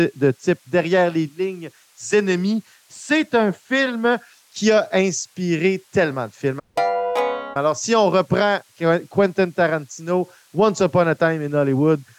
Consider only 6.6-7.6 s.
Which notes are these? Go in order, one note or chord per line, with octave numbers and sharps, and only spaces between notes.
G3 B4 F5
G#3 B3 C#4